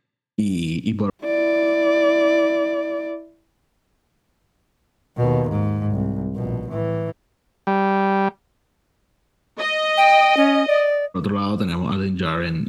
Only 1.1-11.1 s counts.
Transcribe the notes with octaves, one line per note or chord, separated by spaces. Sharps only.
E4 D5
D#2 B2
G#2
C2
A#1 B2
A2 E3
G3
D#5
G5
C#4
D5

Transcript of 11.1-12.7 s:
otro lado tenemos a Din Djarin,